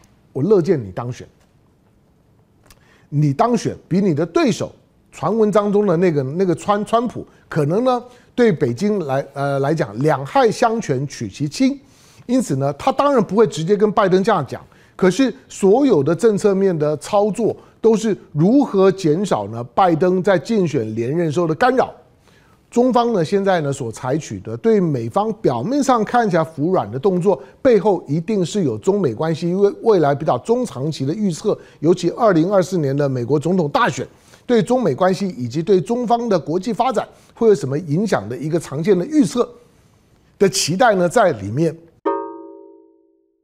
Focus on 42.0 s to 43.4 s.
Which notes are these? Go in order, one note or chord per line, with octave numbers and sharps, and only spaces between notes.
E4 F4 G4 A4 C#5 A#5